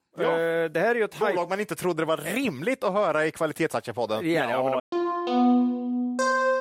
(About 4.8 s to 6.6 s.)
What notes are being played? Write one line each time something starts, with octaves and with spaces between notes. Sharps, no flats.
F4
B3
C5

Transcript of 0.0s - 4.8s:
Ja. Eh, Det här är ju ett hype- Bolag man inte trodde det var rimligt att höra i Kvalitetsaktiepodden. Ja, ja, men de har